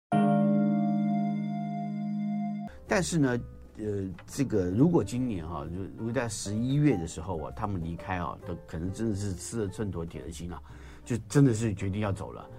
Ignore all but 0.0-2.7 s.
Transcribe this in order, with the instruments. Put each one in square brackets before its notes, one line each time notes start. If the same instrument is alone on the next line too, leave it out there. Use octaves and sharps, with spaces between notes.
[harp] D#3 D4 A#4 [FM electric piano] G#3 F5